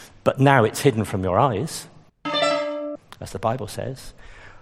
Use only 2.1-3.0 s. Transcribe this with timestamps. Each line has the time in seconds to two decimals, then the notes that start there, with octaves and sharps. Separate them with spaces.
2.25 D4
2.33 D5
2.42 E5
2.50 D4